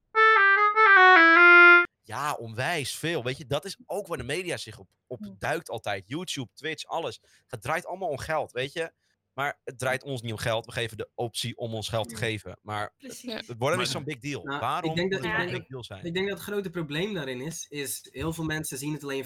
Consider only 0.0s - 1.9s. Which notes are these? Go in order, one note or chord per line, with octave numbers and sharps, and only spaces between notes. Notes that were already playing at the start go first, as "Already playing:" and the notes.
A4
G4
G#4
A4
G4
F#4
E4
F4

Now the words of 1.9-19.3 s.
Ja, onwijs veel. Weet je, dat is ook waar de media zich op, op duikt altijd. YouTube, Twitch, alles. Het draait allemaal om geld, weet je. Maar het draait ons niet om geld. We geven de optie om ons geld te geven. Maar Precies. het wordt niet zo'n big deal. Nou, Waarom ik denk dat- moet het Ja, een ik- big deal zijn? Ik denk dat het grote probleem daarin is, is heel veel mensen zien het alleen